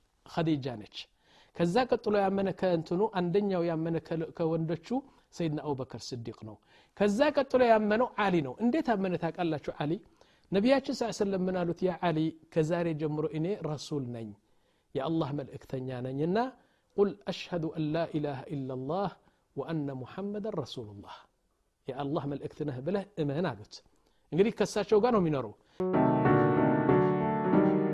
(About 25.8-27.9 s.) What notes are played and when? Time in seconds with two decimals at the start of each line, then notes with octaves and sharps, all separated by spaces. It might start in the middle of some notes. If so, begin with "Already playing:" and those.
Already playing: F#3
25.93 C3 D#3 A3
26.25 A#2 D3 F#4
26.57 C3 D#3 A3
26.89 D3 F#3 F#4
27.20 A3
27.44 F#3
27.53 D#3 G3 D#4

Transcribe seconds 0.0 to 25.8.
ኸዲጃ ነች ከዛ ቀጥሎ ያመነ ከእንትኑ አንደኛው ያመነ ከወንዶቹ ሰይድና አቡበከር ስዲቅ ነው ከዛ ቀጥሎ ያመነው አሊ ነው እንዴት አመነ ታውቃላችሁ አሊ ነቢያችን ስ ሰለም ምን አሉት ያ አሊ ከዛሬ ጀምሮ እኔ ረሱል ነኝ የአላህ መልእክተኛ ነኝ እና ቁል አሽሀዱ አን ላ ኢላሃ ኢላ ላህ ወአነ ሙሐመደን ረሱሉላህ የአላህ መልእክት ነህ ብለህ እመን አሉት እንግዲህ ከሳቸው ጋር ነው የሚኖረው